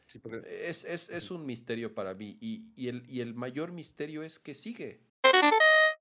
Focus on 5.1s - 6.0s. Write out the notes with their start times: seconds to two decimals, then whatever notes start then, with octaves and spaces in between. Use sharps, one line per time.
5.24 C5
5.33 F#4
5.42 D4
5.51 A4
5.60 D#5